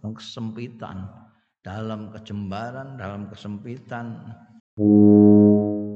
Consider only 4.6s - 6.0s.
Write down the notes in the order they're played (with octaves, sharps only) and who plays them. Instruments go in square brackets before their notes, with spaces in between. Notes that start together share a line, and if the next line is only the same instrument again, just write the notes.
[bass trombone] G#2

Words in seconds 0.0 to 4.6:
kesempitan, dalam kecembaran, dalam kesempitan